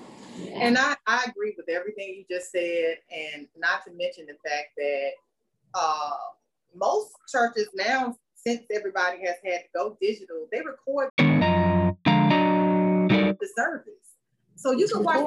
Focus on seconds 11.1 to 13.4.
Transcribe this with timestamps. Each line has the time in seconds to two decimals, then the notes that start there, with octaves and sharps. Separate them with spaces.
11.19 D#3 G#3 B3 D4 A#4 C#5
11.40 F#2 F3 D#5 A#5
12.06 D3 F3 G#3 F5 A#5
12.30 F#3 D4 D5 D#5 A#5
13.10 F#3 G3 D#4 A4 A#4 D5